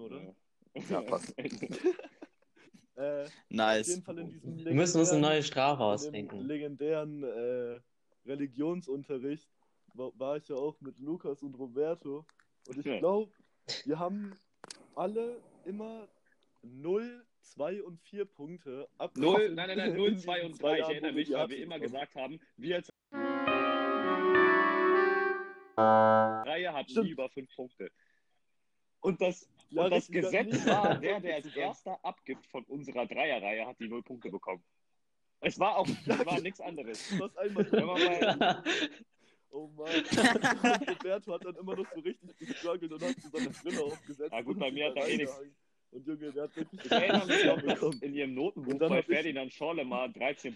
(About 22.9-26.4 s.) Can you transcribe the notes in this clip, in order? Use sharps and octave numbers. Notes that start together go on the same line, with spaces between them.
C4 C#4 F4
G4 D#5
F#3 G#3 D4 F#4
E4 D5
G4
A2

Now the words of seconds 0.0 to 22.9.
oder? Ja, passt. Äh, auf Nice. jeden Fall in diesem Wir müssen uns eine legendären- neue Strafe in dem ausdenken. legendären äh, Religionsunterricht war, war ich ja auch mit Lukas und Roberto. Und ich glaube, wir haben alle immer 0, 2 und 4 Punkte ab. Nein, nein, nein, in 0, diesen 2 und zwei 3. Ich erinnere mich, weil wir immer gesagt haben, wir als